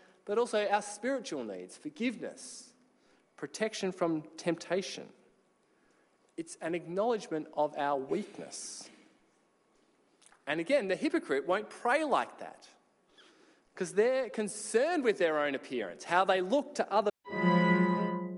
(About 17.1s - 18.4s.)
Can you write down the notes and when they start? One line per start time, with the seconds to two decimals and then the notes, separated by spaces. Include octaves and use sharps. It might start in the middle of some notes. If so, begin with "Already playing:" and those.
17.29 F3 F#3 G#3 B5